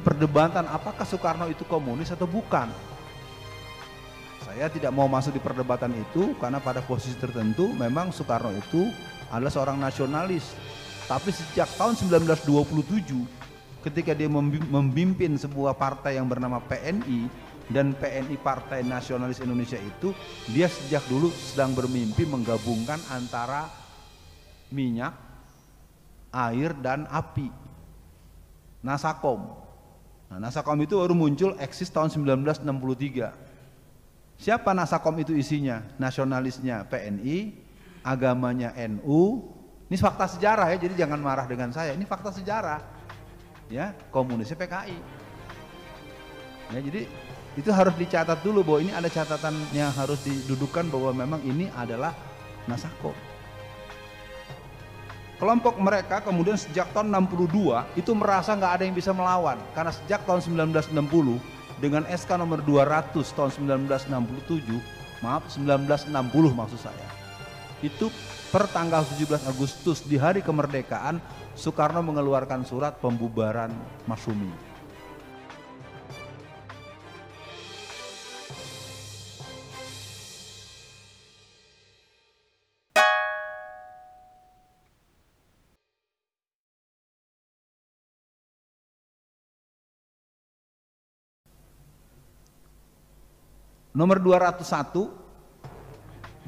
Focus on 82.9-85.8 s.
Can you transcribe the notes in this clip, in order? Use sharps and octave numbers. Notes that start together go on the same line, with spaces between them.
D#5 F#5 G#5 C#6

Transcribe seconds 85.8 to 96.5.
Nomor 201